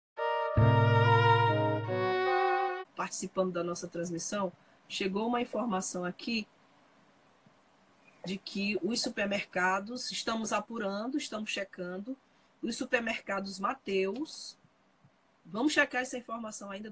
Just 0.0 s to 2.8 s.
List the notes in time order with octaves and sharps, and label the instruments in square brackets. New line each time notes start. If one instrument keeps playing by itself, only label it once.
[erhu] A#4 [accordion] D5 D#5
[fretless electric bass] A2 C3 [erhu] A#4
[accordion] F4 A#5 B5
C#3 G#3 D#4
[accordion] F#3 B3 C#5 [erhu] F#4
[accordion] C5 G5 D#6